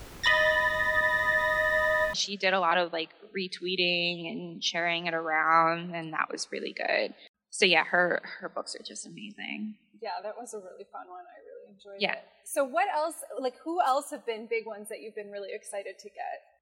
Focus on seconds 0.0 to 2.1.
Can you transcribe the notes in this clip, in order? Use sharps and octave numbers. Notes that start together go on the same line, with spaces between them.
D#5 B5 A6 A#6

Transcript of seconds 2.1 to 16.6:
She did a lot of like retweeting and sharing it around, and that was really good. So yeah, her her books are just amazing. yeah, that was a really fun one. I really enjoyed Yeah. it. So, what else? Like, who else have been big ones that you've been really excited to get?